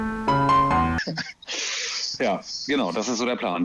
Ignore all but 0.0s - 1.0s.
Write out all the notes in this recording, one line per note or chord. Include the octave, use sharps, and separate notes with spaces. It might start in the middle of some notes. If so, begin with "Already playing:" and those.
Already playing: A3
C#3 B5
C6
E2 C6